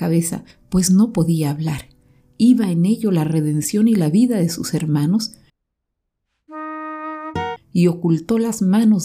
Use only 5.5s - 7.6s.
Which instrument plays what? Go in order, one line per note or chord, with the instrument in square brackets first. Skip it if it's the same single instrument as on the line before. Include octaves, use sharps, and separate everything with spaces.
[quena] D#4
[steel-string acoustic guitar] A#4 [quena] F#5